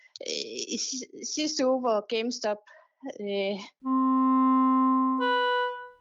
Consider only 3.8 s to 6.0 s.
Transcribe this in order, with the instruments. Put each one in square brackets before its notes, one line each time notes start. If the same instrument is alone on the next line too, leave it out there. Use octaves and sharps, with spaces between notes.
[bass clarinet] C4
[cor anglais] B4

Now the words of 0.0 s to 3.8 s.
Øh, I sidste uge, hvor GameStop øh,